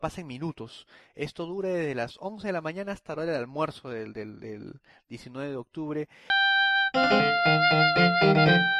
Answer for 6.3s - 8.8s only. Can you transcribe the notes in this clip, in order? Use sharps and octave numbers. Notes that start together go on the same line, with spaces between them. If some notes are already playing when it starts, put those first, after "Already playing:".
Already playing: G5
C4 F5
D4
G#3 C4
D3
D#3
D#3
D3 F3
D#3 G3
D#3 F5
D3 F3 G5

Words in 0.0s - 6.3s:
pasa en minutos. Esto dura desde las 11 de la mañana hasta la hora del almuerzo del, del, del 19 de octubre,